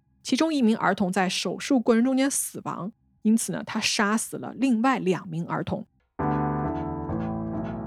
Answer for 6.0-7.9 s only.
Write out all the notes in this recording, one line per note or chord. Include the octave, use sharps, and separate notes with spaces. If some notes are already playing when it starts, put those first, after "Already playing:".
D2 D3 B3 D4 G4
E2 D3 A3 E4
A1 A2 E3
B1 A2 E3